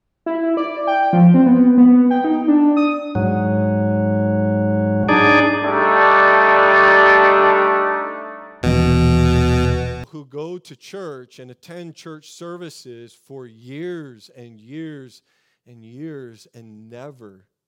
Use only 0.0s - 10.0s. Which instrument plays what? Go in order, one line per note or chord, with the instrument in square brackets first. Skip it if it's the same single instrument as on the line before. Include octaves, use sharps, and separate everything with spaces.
[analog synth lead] E4
D5
G5
F3
C4
B3
B3
G5
D#4
D4
D#6
[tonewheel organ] G#2 F#3
D4 D#4 G#4 D5
[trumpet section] G3 A3 D4 D#4 A4
[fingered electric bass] D#1 E3 [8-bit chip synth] B2